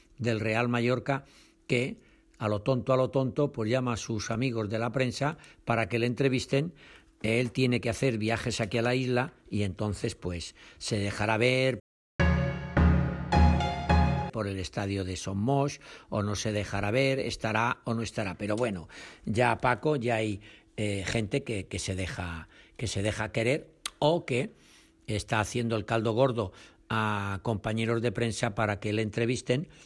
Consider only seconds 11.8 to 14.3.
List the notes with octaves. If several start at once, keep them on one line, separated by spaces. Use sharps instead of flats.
D#2 C#3 F3 C#5
D#2 C#3 F3
D#2 C#3 F3 G#5
F5
D#2 C#3 F3 G#5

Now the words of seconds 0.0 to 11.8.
del Real Mallorca que a lo tonto, a lo tonto, pues llama a sus amigos de la prensa para que le entrevisten él tiene que hacer viajes aquí a la isla y entonces pues se dejará ver